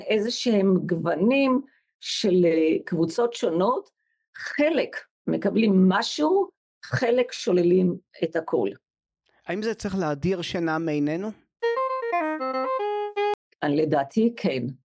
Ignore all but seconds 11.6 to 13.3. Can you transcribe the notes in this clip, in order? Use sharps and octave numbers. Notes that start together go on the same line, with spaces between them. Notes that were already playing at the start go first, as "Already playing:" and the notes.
A#4
C5
C5
A#4
F4
D#4
C4
C4
C5
G#4
G#4